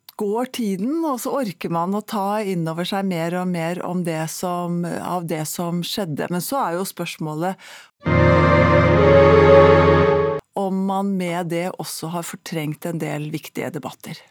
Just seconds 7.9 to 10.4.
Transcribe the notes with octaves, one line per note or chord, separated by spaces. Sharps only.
F2 A#2 D#3 C5 D5
G#4 A4 C#5